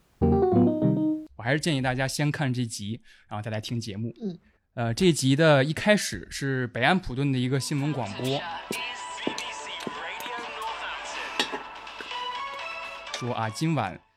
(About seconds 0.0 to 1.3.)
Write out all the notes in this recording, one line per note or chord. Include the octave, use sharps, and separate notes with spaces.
E2 C#3 F#3 A#3 G4
G4
F#4
A2 F#3 B3 F4
D#4
C3 D#3 G3 D#4
D#4